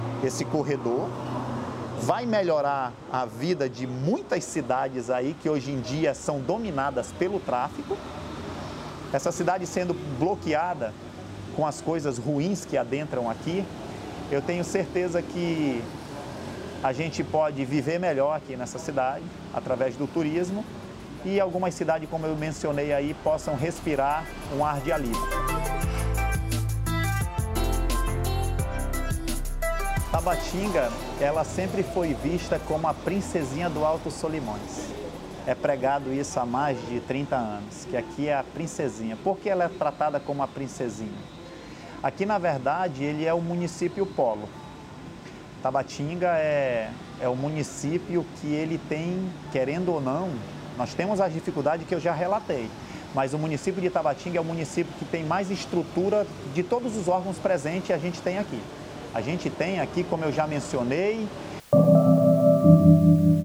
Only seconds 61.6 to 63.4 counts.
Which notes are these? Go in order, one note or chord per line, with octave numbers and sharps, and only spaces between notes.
C3 E3 G3 C4 D5
E5
D5
D5
F#2 E3 G3 D4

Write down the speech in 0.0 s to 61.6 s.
esse corredor, vai melhorar a vida de muitas cidades aí que hoje em dia são dominadas pelo tráfico. Essa cidade sendo bloqueada com as coisas ruins que adentram aqui, eu tenho certeza que a gente pode viver melhor aqui nessa cidade através do turismo e algumas cidades, como eu mencionei aí, possam respirar um ar de alívio. Tabatinga, ela sempre foi vista como a princesinha do Alto Solimões. É pregado isso há mais de 30 anos, que aqui é a princesinha. Por que ela é tratada como a princesinha? Aqui, na verdade, ele é o município polo. Tabatinga é, é o município que ele tem, querendo ou não, nós temos as dificuldades que eu já relatei, mas o município de Tabatinga é o município que tem mais estrutura de todos os órgãos presentes a gente tem aqui. A gente tem aqui, como eu já mencionei,